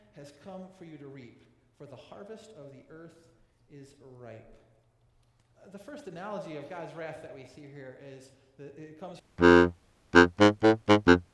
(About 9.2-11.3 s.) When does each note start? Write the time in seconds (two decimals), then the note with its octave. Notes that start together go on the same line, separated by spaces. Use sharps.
9.41 F2
10.15 F2
10.40 G#2
10.63 A2
10.89 G#2
11.07 F2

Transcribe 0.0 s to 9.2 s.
has come for you to reap, for the harvest of the earth is ripe. Uh, the first analogy of God's wrath that we see here is that it comes